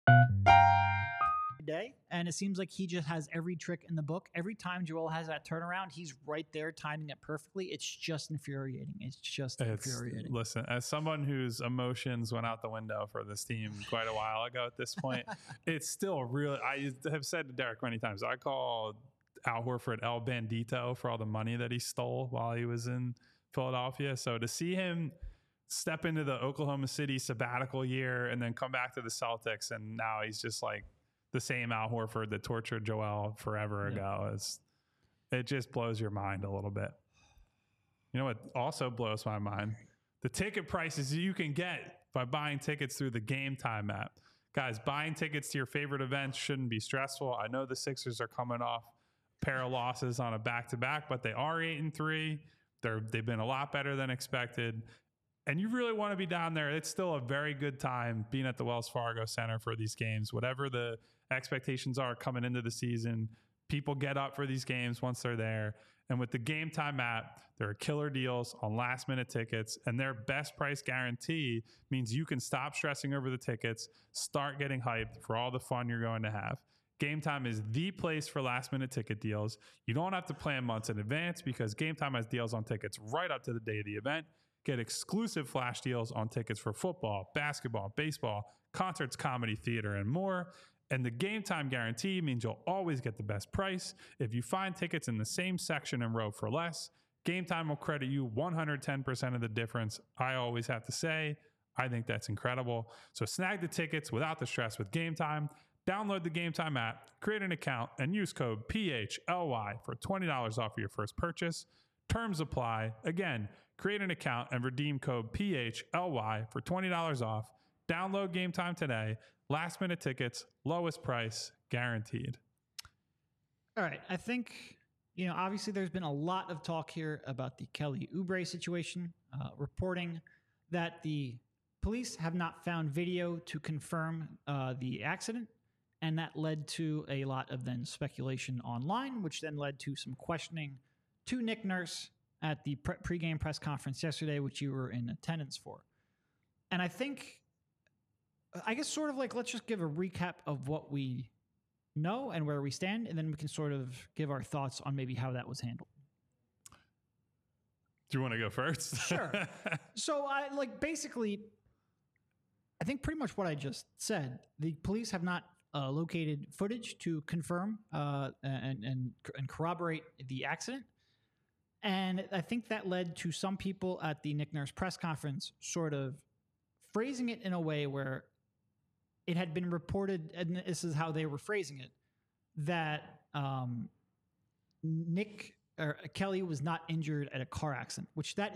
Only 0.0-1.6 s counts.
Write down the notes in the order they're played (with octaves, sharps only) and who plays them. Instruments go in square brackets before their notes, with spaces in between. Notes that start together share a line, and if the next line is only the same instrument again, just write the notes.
[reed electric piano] B2 F5 F#6
G2
[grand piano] F5 G5 A#5
[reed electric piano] D#6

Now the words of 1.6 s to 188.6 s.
day. And it seems like he just has every trick in the book. Every time Joel has that turnaround, he's right there timing it perfectly. It's just infuriating. It's just It's, infuriating. listen, as someone whose emotions went out the window for this team quite a while ago at this point, it's still really, I have said to Derek many times, I call Al Horford El Bandito for all the money that he stole while he was in Philadelphia. So to see him step into the Oklahoma City sabbatical year and then come back to the Celtics, and now he's just like the same Al Horford that tortured Joel forever ago. Is it just blows your mind a little bit. You know what also blows my mind? The ticket prices you can get by buying tickets through the Game Time app. Guys, buying tickets to your favorite events shouldn't be stressful. I know the Sixers are coming off a pair of losses on a back to back, but they are eight and three. They're they've been a lot better than expected. And you really want to be down there. It's still a very good time being at the Wells Fargo Center for these games. Whatever the expectations are coming into the season, people get up for these games once they're there. And with the Game Time app, there are killer deals on last minute tickets, and their best price guarantee means you can stop stressing over the tickets, start getting hyped for all the fun you're going to have. Game Time is the place for last minute ticket deals. You don't have to plan months in advance because Game Time has deals on tickets right up to the day of the event. Get exclusive flash deals on tickets for football, basketball, baseball, concerts, comedy, theater, and more. And the game time guarantee means you'll always get the best price. If you find tickets in the same section and row for less, Game Time will credit you 110% of the difference. I always have to say, I think that's incredible. So snag the tickets without the stress with Game Time. Download the Game Time app, create an account, and use code PHLY for $20 off your first purchase. Terms apply. Again, create an account and redeem code PHLY for $20 off. Download Game Time today. Last minute tickets, lowest price, guaranteed. All right. I think, you know, obviously there's been a lot of talk here about the Kelly Oubre situation, uh, reporting that the police have not found video to confirm uh, the accident. And that led to a lot of then speculation online, which then led to some questioning to Nick Nurse at the pre- pregame press conference yesterday, which you were in attendance for. And I think, I guess, sort of like, let's just give a recap of what we know and where we stand, and then we can sort of give our thoughts on maybe how that was handled. Do you want to go first? Sure. so I like basically, I think pretty much what I just said. The police have not uh, located footage to confirm uh, and, and and corroborate the accident, and I think that led to some people at the Nick Nurse press conference sort of phrasing it in a way where it had been reported, and this is how they were phrasing it, that um, Nick or Kelly was not injured at a car accident, which that